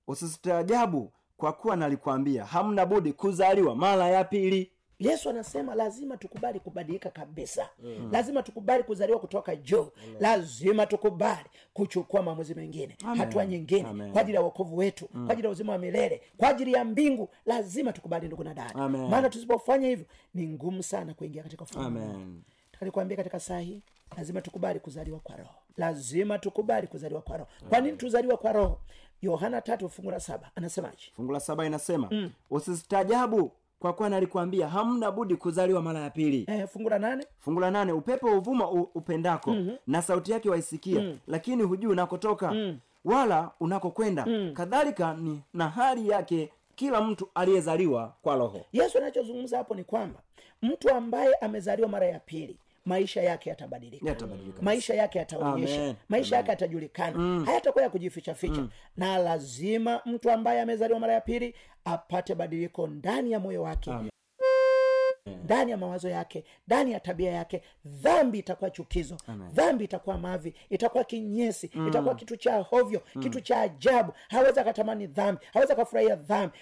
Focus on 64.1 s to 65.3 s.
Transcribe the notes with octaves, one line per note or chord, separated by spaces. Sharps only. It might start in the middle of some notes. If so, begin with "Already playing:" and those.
C5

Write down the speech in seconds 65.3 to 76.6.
ndani ya mawazo yake ndani ya tabia yake. Dhambi itakuwa chukizo. Dhambi itakuwa mavi. Itakuwa kinyesi. Mm. itakuwa kitu cha hovyo. Mm. kitu cha ajabu. Hawezi akatamani dhambi. Hawezi akafurahia dhambi.